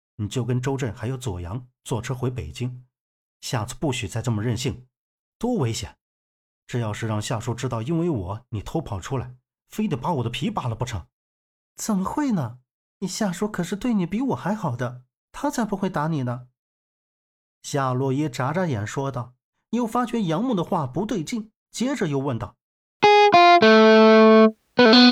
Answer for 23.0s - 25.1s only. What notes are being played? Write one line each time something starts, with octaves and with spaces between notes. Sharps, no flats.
G#4
F4
A3
B3
A3
B3